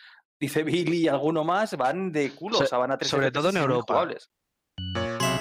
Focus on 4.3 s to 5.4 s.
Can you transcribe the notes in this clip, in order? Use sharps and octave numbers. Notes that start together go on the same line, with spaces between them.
F#2 F#6
A#2 C#5
B1 C3 F#3 G#4 E5 C6 F#6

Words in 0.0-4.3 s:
dice Billy y alguno más, van de culo. So- o sea, van a 3 sobre todo en Europa.